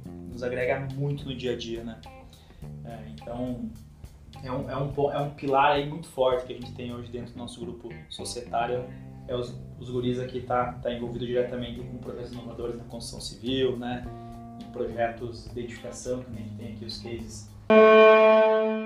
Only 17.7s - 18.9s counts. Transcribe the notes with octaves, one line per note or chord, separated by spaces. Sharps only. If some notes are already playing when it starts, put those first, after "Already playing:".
Already playing: A3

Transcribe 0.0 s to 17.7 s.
nos agrega muito no dia a dia, né? É, então, é um, é, um, é um pilar aí muito forte que a gente tem hoje dentro do nosso grupo societário. É os, os guris aqui tá, tá envolvido diretamente com projetos inovadores na construção civil, né? Em projetos de identificação, que a gente tem aqui os cases